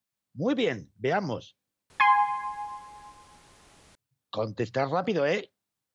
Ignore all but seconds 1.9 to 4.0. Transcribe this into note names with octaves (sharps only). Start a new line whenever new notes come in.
G#5 C6